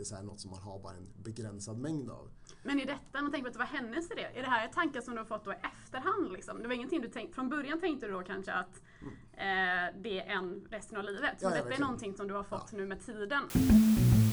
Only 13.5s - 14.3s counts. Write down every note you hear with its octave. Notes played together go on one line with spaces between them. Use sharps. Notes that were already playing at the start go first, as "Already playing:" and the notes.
F2
A3
B1
A2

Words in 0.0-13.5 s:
är så här något som man har bara en begränsad mängd av. Men i detta, man tänker på att det var hennes idé. Är det här tankar som du har fått då i efterhand? Liksom? Det var ingenting du tänkte, från början tänkte du då kanske att eh, det är en resten av livet. Så Mm. Ja, ja, detta är någonting som du har fått nu med tiden.